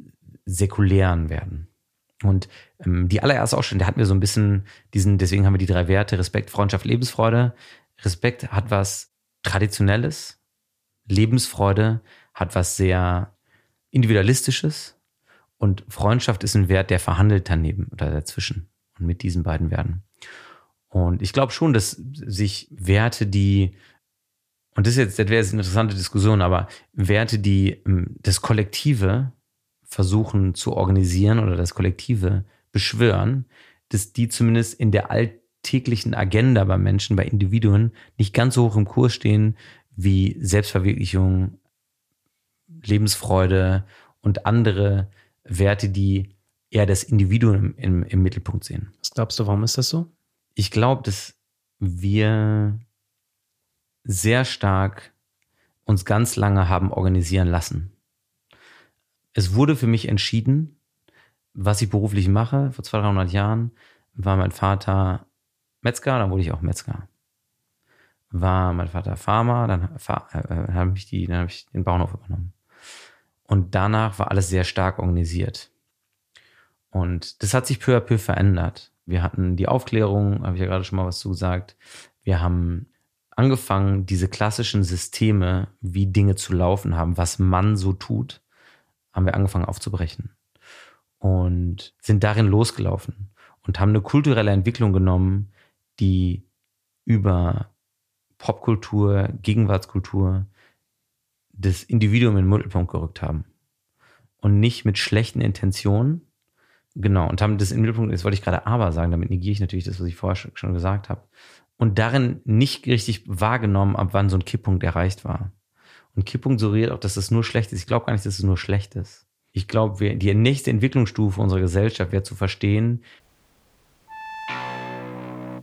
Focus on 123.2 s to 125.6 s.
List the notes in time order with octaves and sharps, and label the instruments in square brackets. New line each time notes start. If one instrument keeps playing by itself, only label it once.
[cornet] A5
[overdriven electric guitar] B1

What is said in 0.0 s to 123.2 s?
säkulären Werten. Und ähm, die allererste Ausstellung, da hatten wir so ein bisschen diesen, deswegen haben wir die drei Werte, Respekt, Freundschaft, Lebensfreude. Respekt hat was Traditionelles, Lebensfreude hat was sehr Individualistisches und Freundschaft ist ein Wert, der verhandelt daneben oder dazwischen und mit diesen beiden Werten. Und ich glaube schon, dass sich Werte, die, und das ist jetzt, das wäre jetzt eine interessante Diskussion, aber Werte, die ähm, das Kollektive versuchen zu organisieren oder das Kollektive beschwören, dass die zumindest in der alltäglichen Agenda bei Menschen, bei Individuen nicht ganz so hoch im Kurs stehen wie Selbstverwirklichung, Lebensfreude und andere Werte, die eher das Individuum im, im Mittelpunkt sehen. Was glaubst du, warum ist das so? Ich glaube, dass wir sehr stark uns ganz lange haben organisieren lassen es wurde für mich entschieden, was ich beruflich mache. Vor 200, 300 Jahren war mein Vater Metzger, dann wurde ich auch Metzger. War mein Vater Farmer, dann äh, habe ich, die, dann hab ich den Bauernhof übernommen. Und danach war alles sehr stark organisiert. Und das hat sich peu à peu verändert. Wir hatten die Aufklärung, habe ich ja gerade schon mal was zu gesagt. Wir haben angefangen, diese klassischen Systeme, wie Dinge zu laufen haben, was man so tut, haben wir angefangen aufzubrechen und sind darin losgelaufen und haben eine kulturelle Entwicklung genommen, die über Popkultur, Gegenwartskultur das Individuum in den Mittelpunkt gerückt haben. Und nicht mit schlechten Intentionen. Genau, und haben das den Mittelpunkt, jetzt wollte ich gerade aber sagen, damit negiere ich natürlich das, was ich vorher schon gesagt habe. Und darin nicht richtig wahrgenommen, ab wann so ein Kipppunkt erreicht war. Und Kipppunkt suggeriert auch, dass es nur schlecht ist. Ich glaube gar nicht, dass es nur schlecht ist. Ich glaube, die nächste Entwicklungsstufe unserer Gesellschaft wäre zu verstehen,